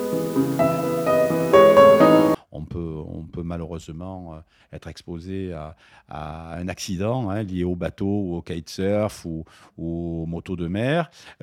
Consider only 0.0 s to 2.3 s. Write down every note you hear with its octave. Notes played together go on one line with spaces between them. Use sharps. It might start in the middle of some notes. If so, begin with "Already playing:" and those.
Already playing: G#3 B3
E3
C#3
E3 E5
B3
B3 D#5
E3
G#3 C#5
A2 C#5
E3 D#4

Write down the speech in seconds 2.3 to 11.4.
On peut, on peut malheureusement être exposé à, à un accident hein, lié au bateau au kitesurf ou, aux motos de mer.